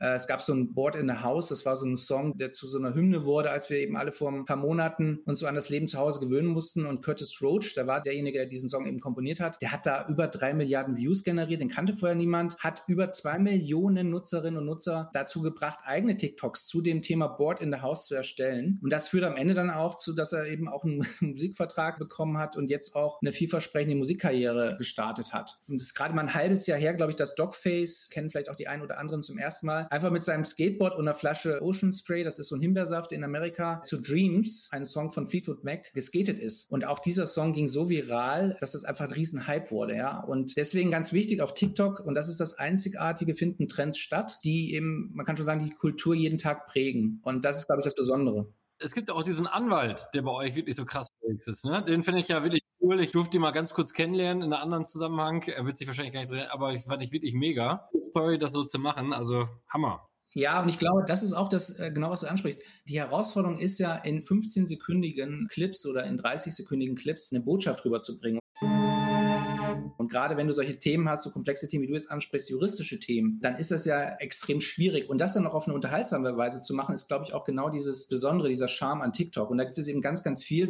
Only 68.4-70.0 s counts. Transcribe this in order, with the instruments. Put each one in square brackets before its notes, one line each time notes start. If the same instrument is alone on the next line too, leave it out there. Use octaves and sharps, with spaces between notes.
[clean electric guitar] C#2 D3 [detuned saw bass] G#3 [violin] A5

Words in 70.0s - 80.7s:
Und gerade wenn du solche Themen hast, so komplexe Themen, wie du jetzt ansprichst, juristische Themen, dann ist das ja extrem schwierig. Und das dann noch auf eine unterhaltsame Weise zu machen, ist, glaube ich, auch genau dieses Besondere, dieser Charme an TikTok. Und da gibt es eben ganz, ganz viel.